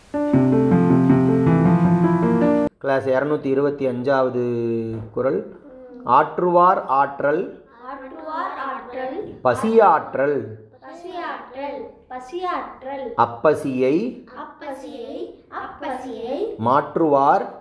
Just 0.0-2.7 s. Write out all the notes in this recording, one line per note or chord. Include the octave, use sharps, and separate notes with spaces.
D4
C3
A3
F3
C3
C3
A3
E3
F3
F3
E4
A#3
D4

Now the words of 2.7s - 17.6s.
கிளாஸ் இரநூத்தி இருபத்தி அஞ்சாவது குறள் ஆற்றுவார் ஆற்றல். பசியாற்றல். அப்பசியை. அப்பசியை. அப்பசியை. மாற்றுவார்.